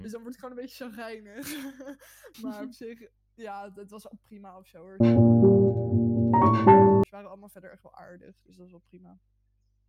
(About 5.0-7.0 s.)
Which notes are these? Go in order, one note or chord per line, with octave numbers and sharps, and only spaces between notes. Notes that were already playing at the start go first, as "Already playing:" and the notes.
Already playing: A#2
A#2
G3
G3
A#2
A#2
A#5
A2 C#6
G3 A5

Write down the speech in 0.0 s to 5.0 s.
Dus dan wordt het gewoon een beetje chagrijnig. maar op zich, ja, het, het was wel prima of zo hoor.